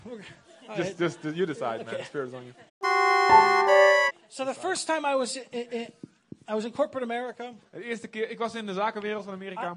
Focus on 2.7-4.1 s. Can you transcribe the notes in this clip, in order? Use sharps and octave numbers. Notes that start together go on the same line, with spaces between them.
F#4 G4 C6
A5
C#5 D5 B5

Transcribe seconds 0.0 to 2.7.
Just, just you decide, man. Okay. The spirit is on you.